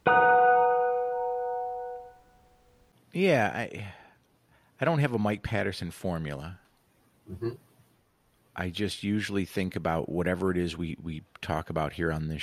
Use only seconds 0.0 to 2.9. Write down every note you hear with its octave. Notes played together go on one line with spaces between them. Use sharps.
B4 F#5 A#5 D#6 F#6